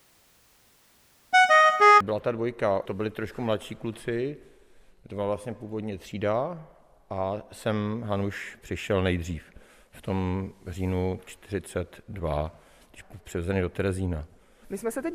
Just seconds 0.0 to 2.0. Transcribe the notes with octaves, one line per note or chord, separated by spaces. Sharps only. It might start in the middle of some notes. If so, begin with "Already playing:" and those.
F#5
D#5
G#4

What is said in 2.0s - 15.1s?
byla ta dvojka, to byli trošku mladší kluci, to byla vlastně původně třída a sem Hanuš přišel nejdřív v tom říjnu 42, když byl převezený do Terezína. My jsme se teď